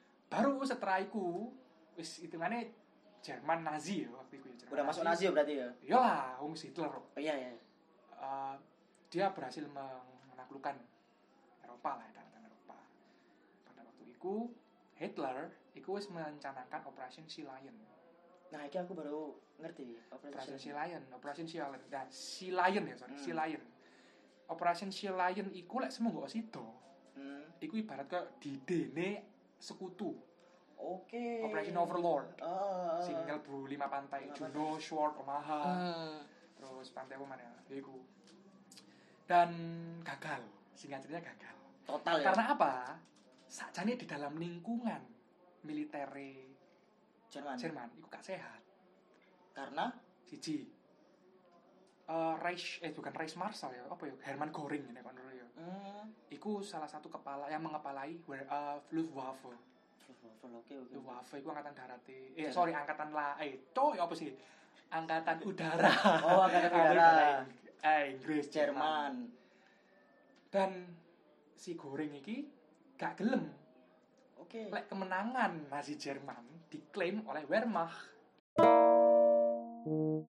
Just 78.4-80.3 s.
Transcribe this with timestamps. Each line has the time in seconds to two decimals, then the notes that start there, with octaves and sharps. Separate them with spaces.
78.58 A#3 E4 D5
79.86 D#3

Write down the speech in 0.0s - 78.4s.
baru setelah itu wis hitungannya Jerman Nazi ya waktu itu ya Jerman Udah masuk Nazi ya berarti ya? iyalah wong Hitler Oh iya iya. eh, dia berhasil menaklukkan Eropa lah daratan Itu Hitler itu wis mencanangkan Operation Sea Lion Nah, ini aku baru ngerti. Operation Sea Lion Operation Sea Lion nah, Sea Lion ya sorry Hmm. Sea Lion Operation Sea Lion iku lek semua gak sido Hmm. iku ibarat ke didene sekutu Oke. Operation Overlord Ah. sing ngelbu lima pantai Lima Juno, Sword, Omaha Ah. terus pantai apa mana ya iku dan gagal singkat cerita gagal Total ya. Karena apa? Sakjane di dalam lingkungan militer Jerman. Jerman itu gak sehat. Karena Siji. Eh Reich eh bukan Reich Marshal ya, apa ya? Hermann Göring ini kan ya. hmm. Iku salah satu kepala yang mengepalai uh, Luftwaffe. Oke oke. Luftwaffe itu angkatan darat eh Jerman. sorry angkatan la eh toh ya apa sih? Angkatan udara. Oh, angkatan udara. Eh Inggris Jerman. Dan si Goring iki gak gelem Oke. lek kemenangan Nazi Jerman diklaim oleh Wehrmacht.